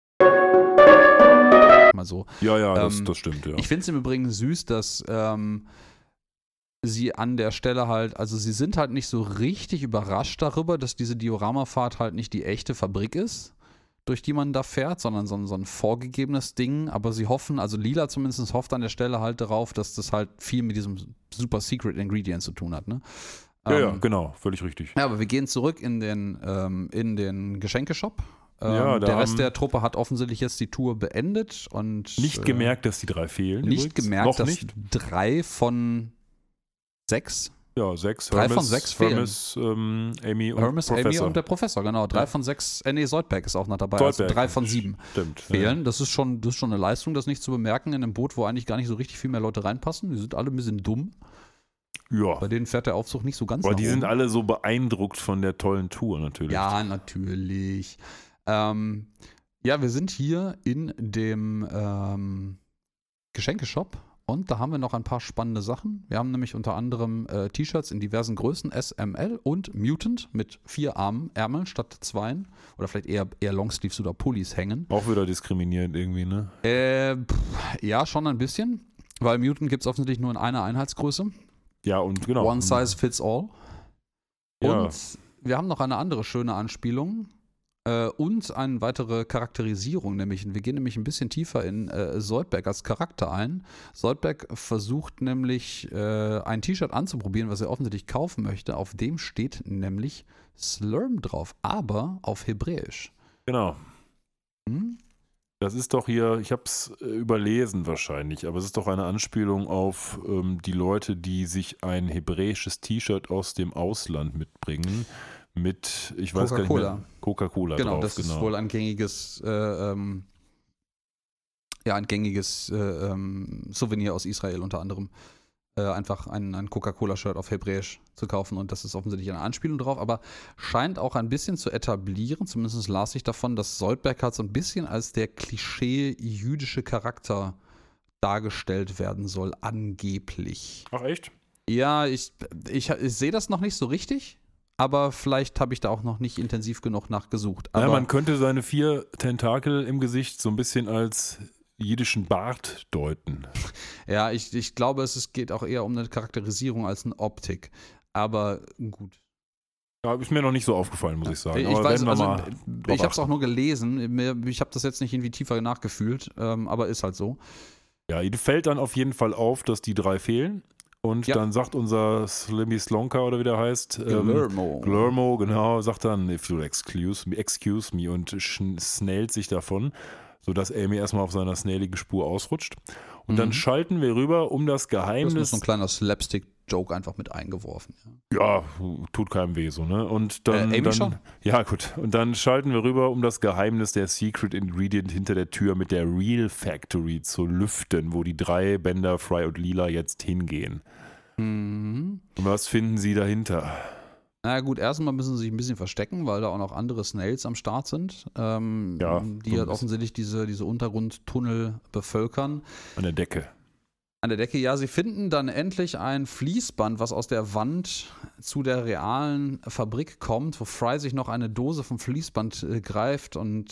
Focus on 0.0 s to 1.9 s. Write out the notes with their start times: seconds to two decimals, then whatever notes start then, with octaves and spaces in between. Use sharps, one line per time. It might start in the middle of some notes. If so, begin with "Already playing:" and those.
0.20 F#4 C#5
0.54 F#4
0.78 D5
0.86 D#4 C#5
1.20 B3 D5
1.52 F#4 D#5
1.62 D#5
1.69 E5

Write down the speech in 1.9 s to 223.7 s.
mal so. Ja, ja, das, ähm, das stimmt, ja. Ich finde es im Übrigen süß, dass ähm, sie an der Stelle halt, also sie sind halt nicht so richtig überrascht darüber, dass diese Dioramafahrt halt nicht die echte Fabrik ist, durch die man da fährt, sondern so ein, so ein vorgegebenes Ding. Aber sie hoffen, also Lila zumindest hofft an der Stelle halt darauf, dass das halt viel mit diesem super Secret Ingredient zu tun hat. Ne? ja, ja, Ähm, genau, völlig richtig. ja, aber wir gehen zurück in den, ähm, in den Geschenkeshop. Ähm, Ja, der Rest der Truppe hat offensichtlich jetzt die Tour beendet und Nicht äh, gemerkt, dass die drei fehlen. nicht übrigens. gemerkt, Noch dass nicht. drei von sechs Ja, sechs. Drei von sechs fehlen. Hermes, ähm, Amy und Hermes, Amy Professor. und der Professor, genau. Drei Ja. von sechs, äh, nee, Soldberg ist auch noch dabei. Also drei von sieben Stimmt. fehlen. Das ist, schon, das ist schon eine Leistung, das nicht zu bemerken in einem Boot, wo eigentlich gar nicht so richtig viel mehr Leute reinpassen. Die sind alle ein bisschen dumm. Ja. Bei denen fährt der Aufzug nicht so ganz Aber die sind oben. alle so beeindruckt von der tollen Tour natürlich. Ja, natürlich. Ähm, ja, wir sind hier in dem ähm, Geschenkeshop und da haben wir noch ein paar spannende Sachen. Wir haben nämlich unter anderem äh, T-Shirts in diversen Größen, SML und Mutant mit vier Armen, Ärmeln statt zweien oder vielleicht eher, eher Longsleeves oder Pullis hängen. Auch wieder diskriminierend irgendwie, ne? Äh, pff, ja, schon ein bisschen, weil Mutant gibt es offensichtlich nur in einer Einheitsgröße. Ja, und genau. One size fits all. Ja. Und wir haben noch eine andere schöne Anspielung äh, und eine weitere Charakterisierung, nämlich wir gehen nämlich ein bisschen tiefer in äh, Soldberg als Charakter ein. Soldberg versucht nämlich äh, ein T-Shirt anzuprobieren, was er offensichtlich kaufen möchte. Auf dem steht nämlich Slurm drauf, aber auf Hebräisch. Genau. Hm? Das ist doch hier, ich habe es überlesen wahrscheinlich, aber es ist doch eine Anspielung auf ähm, die Leute, die sich ein hebräisches T-Shirt aus dem Ausland mitbringen. Mit, ich weiß gar nicht Coca-Cola. mehr, Coca-Cola Genau, drauf. das genau. ist wohl ein gängiges, äh, ähm, ja, ein gängiges äh, ähm, Souvenir aus Israel unter anderem. Äh, einfach ein, ein Coca-Cola-Shirt auf Hebräisch zu kaufen und das ist offensichtlich eine Anspielung drauf, aber scheint auch ein bisschen zu etablieren, zumindest las ich davon, dass Soldberg halt so ein bisschen als der Klischee-jüdische Charakter dargestellt werden soll, angeblich. Ach echt? Ja, ich, ich, ich sehe das noch nicht so richtig, aber vielleicht habe ich da auch noch nicht intensiv genug nachgesucht. Aber Ja, man könnte seine vier Tentakel im Gesicht so ein bisschen als jiddischen Bart deuten. Ja, ich, ich glaube, es ist, geht auch eher um eine Charakterisierung als eine Optik. Aber gut. Ja, ist mir noch nicht so aufgefallen, muss ich sagen. ich Aber weiß, also, mal ich habe es auch nur gelesen. Ich habe das jetzt nicht irgendwie tiefer nachgefühlt, ähm, aber ist halt so. Ja, fällt dann auf jeden Fall auf, dass die drei fehlen. Und Ja. dann sagt unser Slimmy Slonka oder wie der heißt, ähm, Guillermo. Guillermo, genau, sagt dann, if you'll excuse me, excuse me und snellt sich davon, sodass Amy erstmal auf seiner snäligen Spur ausrutscht. Und dann Mhm. schalten wir rüber, um das Das ist Geheimnis. so ein kleiner Slapstick-Joke einfach mit eingeworfen. Ja. tut keinem weh so, ne? Und dann. Äh, Amy dann schon? Ja, gut. Und dann schalten wir rüber, um das Geheimnis der Secret Ingredient hinter der Tür mit der Real Factory zu lüften, wo die drei Bänder Fry und Lila jetzt hingehen. Mhm. Und was finden sie dahinter? Na gut, erstmal müssen sie sich ein bisschen verstecken, weil da auch noch andere Snails am Start sind, ähm, Ja, die halt offensichtlich diese, diese Untergrundtunnel bevölkern. An der Decke. An der Decke, ja, sie finden dann endlich ein Fließband, was aus der Wand zu der realen Fabrik kommt, wo Fry sich noch eine Dose vom Fließband äh, greift und